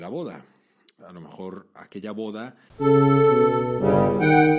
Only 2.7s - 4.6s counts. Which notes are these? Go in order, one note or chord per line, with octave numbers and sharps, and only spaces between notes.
C#3 A4
B2
G1 C#3 G3
D#3 F#5 G5